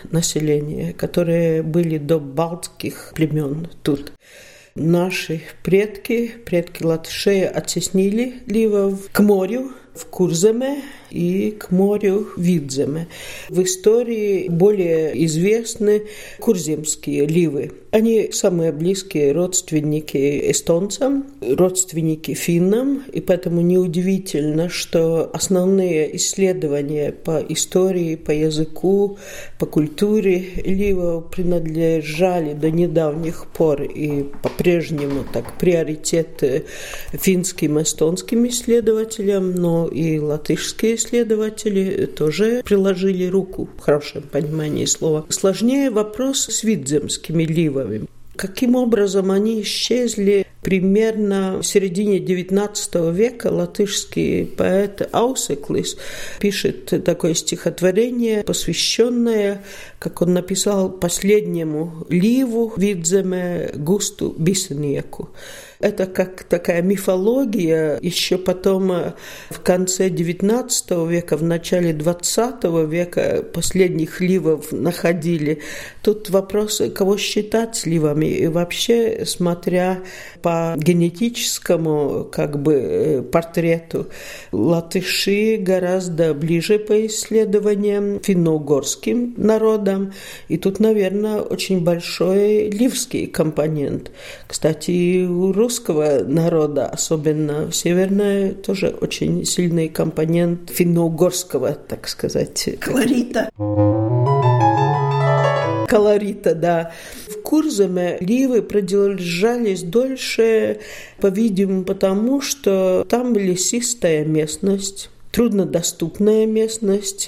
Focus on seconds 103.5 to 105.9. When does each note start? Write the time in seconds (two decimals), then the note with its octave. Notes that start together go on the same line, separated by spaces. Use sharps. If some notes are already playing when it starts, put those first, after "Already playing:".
103.59 G#2
103.76 G#2
103.92 A2
104.09 B2
104.26 C#3 B5
104.42 B2 A5
104.60 A2 G#5
104.77 C#3 A5
104.87 D3
104.94 C#3 B5
105.11 A5
105.20 E5
105.27 D5
105.37 D5
105.44 C#5
105.56 C#5
105.62 A2 B4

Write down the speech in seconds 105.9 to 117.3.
Колорита, да. В Курзаме ливы продержались дольше, по-видимому, потому что там лесистая местность, труднодоступная местность,